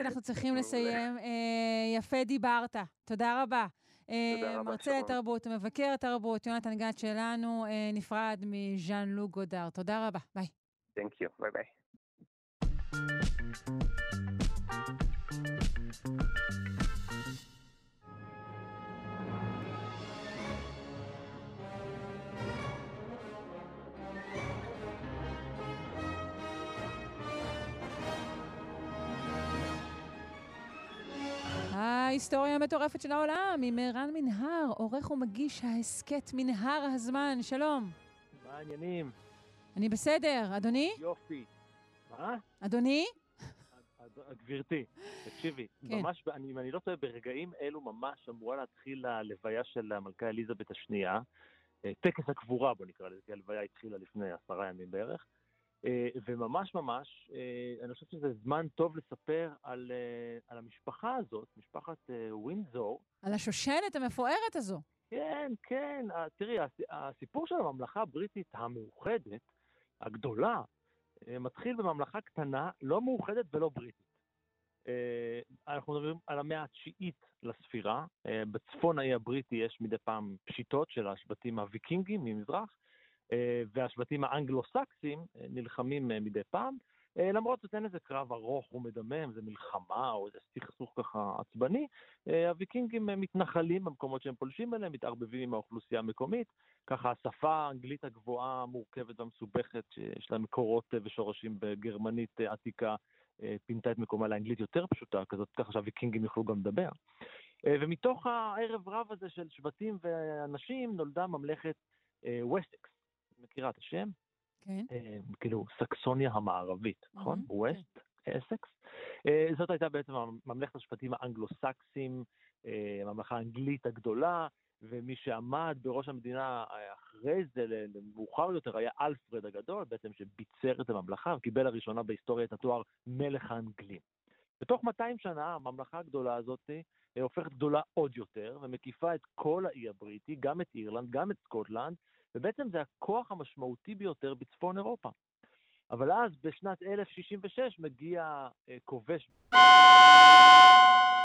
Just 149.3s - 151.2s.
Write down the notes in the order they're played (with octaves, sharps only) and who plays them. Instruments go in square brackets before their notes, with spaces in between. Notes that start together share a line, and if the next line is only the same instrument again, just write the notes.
[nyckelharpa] F#5 C6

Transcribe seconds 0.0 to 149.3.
אנחנו צריכים לסיים. אה, יפה דיברת, תודה רבה. אה, תודה רבה, מרצה. לתרבות, מבקר תרבות, יונתן גת שלנו, אה, נפרד מז'אן לוק גודר. תודה רבה, ביי. Thank you, ביי ביי. ההיסטוריה המטורפת של העולם עם רן מנהר, עורך ומגיש ההסכת מנהר הזמן. שלום. מה העניינים? אני בסדר, אדוני? יופי. מה? אדוני? גברתי, תקשיבי, כן. ממש, אני- אם אני לא טועה, ברגעים אלו ממש אמורה להתחיל הלוויה של המלכה אליזבת השנייה. אה, טקס הקבורה, בוא נקרא לזה, כי הלוויה התחילה לפני עשרה ימים בערך. אה, וממש ממש, אה, אני חושב שזה זמן טוב לספר על, אה, על המשפחה הזאת, משפחת ווינזור, על השושלת המפוארת הזו. כן, כן. תראי, הס- הסיפור של הממלכה הבריטית המאוחדת, הגדולה, מתחיל בממלכה קטנה, לא מאוחדת ולא בריטית. אנחנו מדברים על המאה התשיעית לספירה. בצפון האי הבריטי יש מדי פעם פשיטות של השבטים הוויקינגים ממזרח, והשבטים האנגלו-סקסים אה, נלחמים אה, מדי פעם. אה, למרות זאת אין איזה קרב ארוך ומדמם, זה מלחמה או איזה סכסוך ככה עצבני. אה, הוויקינגים אה, מתנחלים במקומות שהם פולשים אליהם, מתערבבים עם האוכלוסייה המקומית. ככה השפה האנגלית הגבוהה, המורכבת והמסובכת, שיש לה מקורות אה, ושורשים בגרמנית אה, עתיקה, אה, פינתה את מקומה לאנגלית יותר פשוטה כזאת, ככה שהוויקינגים יוכלו גם לדבר. אה, ומתוך הערב רב הזה של שבטים ואנשים נולדה ממלכת אה, ווסטקס. מכירה את השם? כן. אה, כאילו סקסוניה המערבית, נכון? ווסט, אסקס. אה, זאת הייתה בעצם ממלכת השבטים האנגלו-סקסים, אה, הממלכה האנגלית הגדולה, ומי שעמד בראש המדינה אחרי זה, מאוחר יותר, היה אלפרד הגדול, בעצם שביצר את הממלכה, וקיבל לראשונה בהיסטוריה את התואר מלך האנגלים. בתוך 200 שנה הממלכה הגדולה הזאת הופכת גדולה עוד יותר, ומקיפה את כל האי הבריטי, גם את אירלנד, גם את סקוטלנד, ובעצם זה הכוח המשמעותי ביותר בצפון אירופה. אבל אז בשנת 1066 מגיע אה, כובש